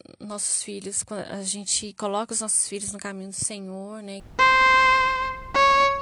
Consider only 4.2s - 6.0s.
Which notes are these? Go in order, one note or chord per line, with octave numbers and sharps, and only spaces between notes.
C5
C#5